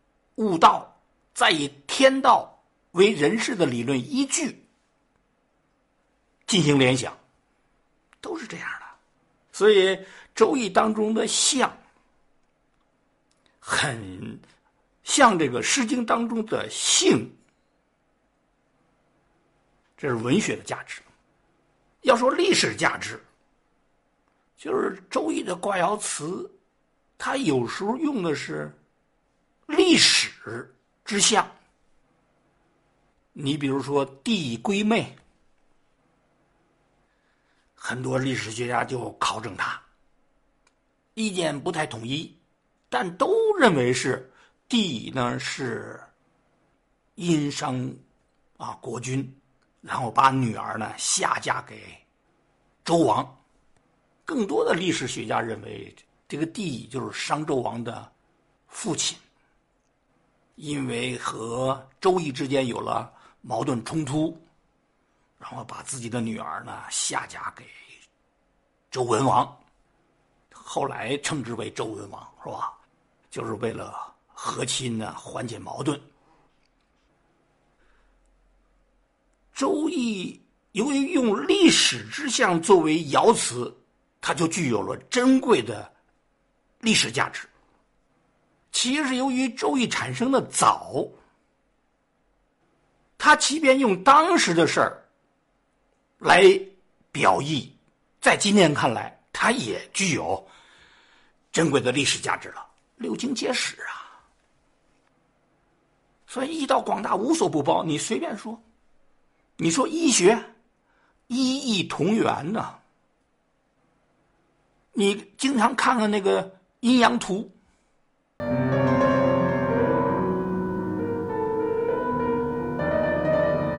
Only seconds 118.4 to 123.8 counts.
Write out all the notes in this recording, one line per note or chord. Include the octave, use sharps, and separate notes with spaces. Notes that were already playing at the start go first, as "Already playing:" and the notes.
Already playing: G1 D5
C3
G1 C#5
C5
C3
C#5
F2
F2
C5
G1
A#4
B4
E3
F#3
F#3
G#2
G#2
G#2 A#4
D#3
A4
D#3
A#4
D#3
A#4
E1 B4
D#2
A#4
D3
F3
D#2 D5
D#5
F3 D5
D3 D#5
D5
D#2 D#5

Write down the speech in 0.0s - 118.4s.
悟道，再以天道为人事的理论依据进行联想，都是这样的。所以《周易》当中的象，很像这个《诗经》当中的性，这是文学的价值。要说历史价值，就是《周易》的卦爻辞，它有时候用的是。历史之象。你比如说帝归妹，很多历史学家就考证他，意见不太统一，但都认为是帝呢是殷商啊国君，然后把女儿呢下嫁给周王。更多的历史学家认为，这个帝就是商纣王的父亲，因为和周易之间有了矛盾冲突，然后把自己的女儿呢下嫁给周文王，后来称之为周文王，是吧？就是为了和亲呢，缓解矛盾。周易由于用历史之象作为爻辞。它就具有了珍贵的历史价值。其实是由于《周易》产生的早，它即便用当时的事儿来表意，在今天看来，它也具有珍贵的历史价值了，六经皆史啊。所以，易道广大，无所不包。你随便说，你说医学，医异同源呢？你经常看看那个阴阳图，